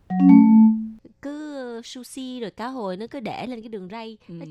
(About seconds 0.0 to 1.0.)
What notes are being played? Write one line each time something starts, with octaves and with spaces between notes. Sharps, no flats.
F#3
C#4
A3